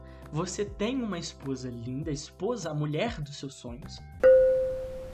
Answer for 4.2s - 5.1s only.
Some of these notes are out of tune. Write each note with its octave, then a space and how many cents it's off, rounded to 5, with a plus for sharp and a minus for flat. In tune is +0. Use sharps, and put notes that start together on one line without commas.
C5 -10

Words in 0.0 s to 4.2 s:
você tem uma esposa linda, esposa, a mulher dos seus sonhos,